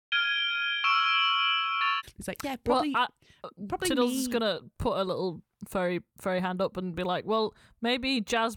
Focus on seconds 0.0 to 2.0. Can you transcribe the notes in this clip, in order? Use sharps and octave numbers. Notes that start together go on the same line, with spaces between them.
F6 G#6 D7 D#7 G7
C#6 E6 D7 E7 F#7 G7
C#6 A6 F7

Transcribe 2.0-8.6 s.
It's like, yeah, probably, well, I, probably Tiddles me. is gonna put a little furry furry hand up and be like, "Well, maybe Jaz